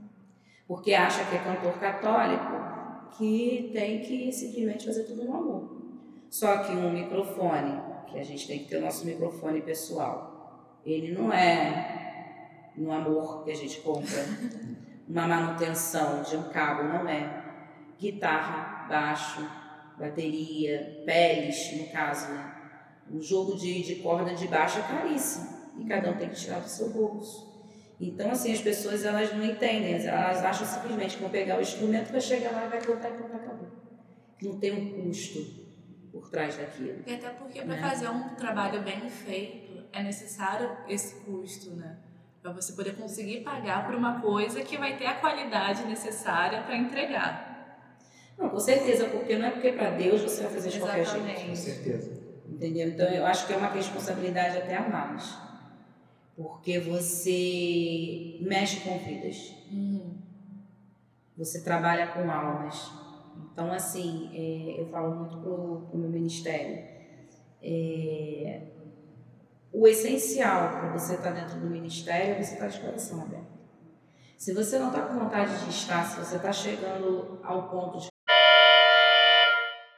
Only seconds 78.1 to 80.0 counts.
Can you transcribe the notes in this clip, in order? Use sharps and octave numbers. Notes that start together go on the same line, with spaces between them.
A#4 D5 D#5 F5 B5